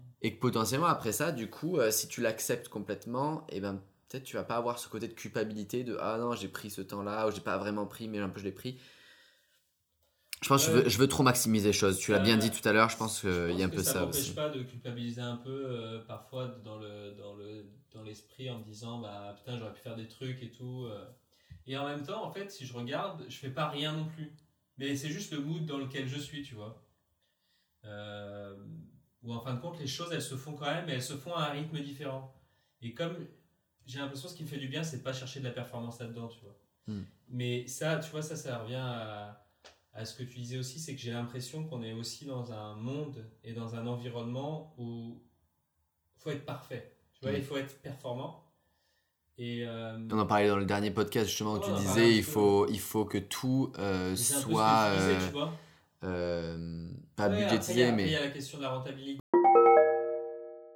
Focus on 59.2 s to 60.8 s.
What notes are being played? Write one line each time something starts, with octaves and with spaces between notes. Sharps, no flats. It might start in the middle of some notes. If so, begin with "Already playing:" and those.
F4
G5
A#4
G5
D#5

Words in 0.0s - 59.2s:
et que potentiellement après ça, du coup, euh, si tu l'acceptes complètement, et ben peut-être tu vas pas avoir ce côté de culpabilité de Ah non, j'ai pris ce temps-là, ou j'ai pas vraiment pris, mais un peu je l'ai pris. Je pense que je veux, je veux trop maximiser les choses. Tu l'as bien dit tout à l'heure, je pense qu'il y a un peu ça ça m'empêche pas de culpabiliser un peu euh, parfois dans le dans le dans l'esprit en me disant bah putain j'aurais pu faire des trucs et tout euh. Et en même temps en fait si je regarde je fais pas rien non plus mais c'est juste le mood dans lequel je suis tu vois euh, où en fin de compte les choses elles se font quand même mais elles se font à un rythme différent et comme j'ai l'impression ce qui me fait du bien c'est de pas chercher de la performance là-dedans tu vois Hmm. mais ça tu vois ça ça revient à à ce que tu disais aussi, c'est que j'ai l'impression qu'on est aussi dans un monde et dans un environnement où il faut être parfait. Tu vois, Mm. il faut être performant. Et euh, On en parlait dans le dernier podcast justement où tu disais petit il faut, il faut que tout euh, soit disais, euh, pas Ouais, budgétisé a- après, Il y mais a la question de la rentabilité.